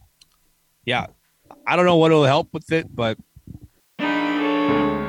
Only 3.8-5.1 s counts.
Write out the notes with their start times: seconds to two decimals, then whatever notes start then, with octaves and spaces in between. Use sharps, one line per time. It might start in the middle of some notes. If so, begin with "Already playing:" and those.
4.00 D4 D#4 G#4 B5
4.39 A4 C#5
4.68 D2 G#3 C4